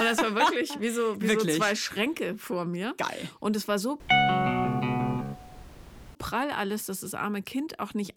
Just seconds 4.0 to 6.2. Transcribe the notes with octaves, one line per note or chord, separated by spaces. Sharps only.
C#2 F#5
F#3
B2
C#2
B2
C#2
C#2